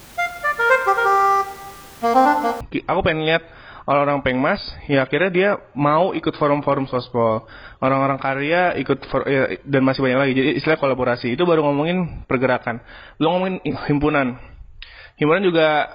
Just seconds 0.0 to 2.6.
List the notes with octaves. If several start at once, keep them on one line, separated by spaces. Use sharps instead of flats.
F5
D5
A#4
C5
G4
A#4
G4
A#3
C4
D4
A#3